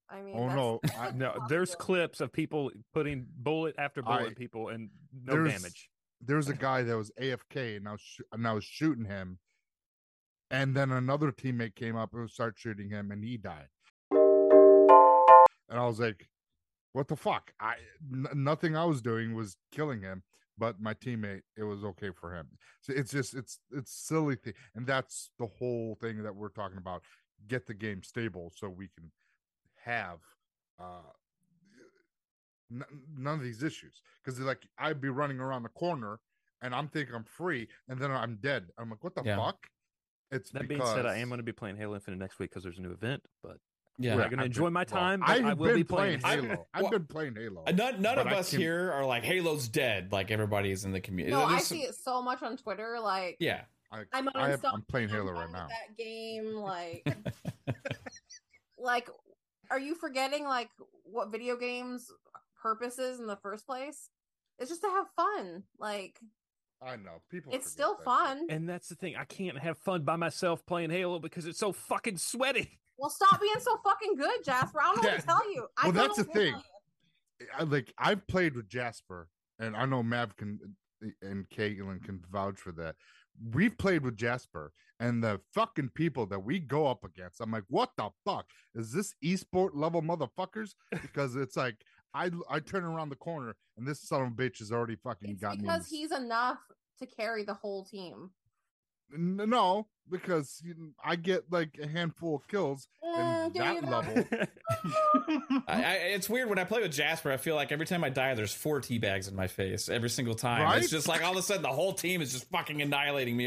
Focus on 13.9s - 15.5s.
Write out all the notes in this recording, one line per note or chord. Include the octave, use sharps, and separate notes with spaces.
D4 G4 A#4 D#5
D4 G4 A#4 D#5
C5 E5 A5 C6
C5 E5 A5 C6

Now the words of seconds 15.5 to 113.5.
and I was like, "What the fuck?" I n- nothing I was doing was killing him, but my teammate it was okay for him. So it's just it's it's silly thing, and that's the whole thing that we're talking about. Get the game stable so we can have uh none of these issues because like I'd be running around the corner and I'm thinking I'm free, and then I'm dead. I'm like, what the Yeah. fuck? It's That because being said, I am going to be playing Halo Infinite next week because there's a new event, but Yeah. I'm going to enjoy been- my time. but I I will been be playing, playing Halo. Halo. I've Well, been playing Halo. Uh, None, none of I us can- here are like Halo's dead. Like everybody is in the community. no, I There's see it so much on Twitter. Like, Yeah. I, I'm I have, I'm playing Halo right now. That game, like, like, are you forgetting like what video games purpose is in the first place? It's just to have fun. Like, I know people. it's still that fun. And that's the thing. I can't have fun by myself playing Halo because it's so fucking sweaty. Well, stop being so fucking good, Jasper. I don't know Yeah. what to tell you. I Well, don't that's the thing. tell you. shit. I, like I've played with Jasper, and I know Mav can and Caitlin can vouch for that. We've played with Jasper, and the fucking people that we go up against. I'm like, what the fuck is this esport level motherfuckers? Because it's like I I turn around the corner, and this son of a bitch has already fucking It's got me. because he's enough to carry the whole team. No, because I get like a handful of kills eh, in do that level. I, I, it's weird when I play with Jasper. I feel like every time I die, there's four tea bags in my face every single time. Right? It's just like all of a sudden the whole team is just fucking annihilating me